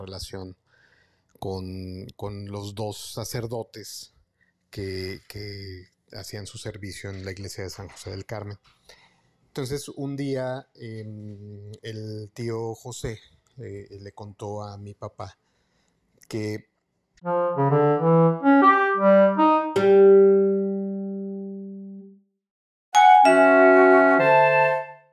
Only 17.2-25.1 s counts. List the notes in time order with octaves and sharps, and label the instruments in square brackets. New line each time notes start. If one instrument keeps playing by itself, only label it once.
[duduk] F3
C#3
D3
E3
C#4
G4
G3
D#4
[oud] G3 G4
[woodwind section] F#5 [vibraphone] G#5
[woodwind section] F3 C#4 F#4 [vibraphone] E5
[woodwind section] D3 C5 A5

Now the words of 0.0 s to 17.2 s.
relación con, con los dos sacerdotes que, hacían su servicio en la iglesia de San José del Carmen. Entonces un día eh, el tío José eh, le contó a mi papá que,